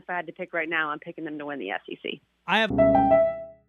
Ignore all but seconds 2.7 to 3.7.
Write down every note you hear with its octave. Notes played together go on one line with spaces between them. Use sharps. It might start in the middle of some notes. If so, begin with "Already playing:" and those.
Already playing: C#2 B2 G3
E5
G5
E5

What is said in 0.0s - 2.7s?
if I had to pick right now. I'm picking them to win the SEC. I have